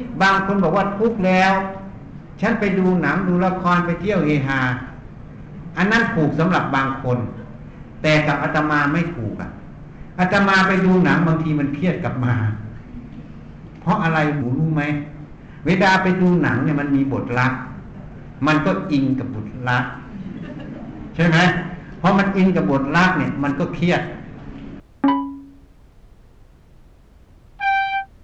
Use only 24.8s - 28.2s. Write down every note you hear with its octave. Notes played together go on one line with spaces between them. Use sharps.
C#4 B5
G5